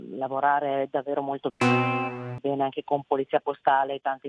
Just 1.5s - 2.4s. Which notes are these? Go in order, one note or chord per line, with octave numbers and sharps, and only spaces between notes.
B2 C4